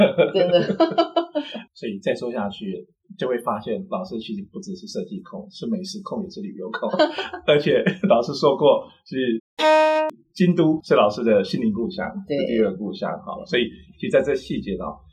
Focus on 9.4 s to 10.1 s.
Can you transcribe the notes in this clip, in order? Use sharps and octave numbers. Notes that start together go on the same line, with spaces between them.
D#4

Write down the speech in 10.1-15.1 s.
京都是老师的心灵故乡，对，第二故乡。哈，所以其实在这细节呢，